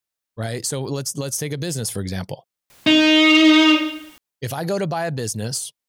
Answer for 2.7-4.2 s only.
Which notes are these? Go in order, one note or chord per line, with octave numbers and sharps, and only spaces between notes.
D#4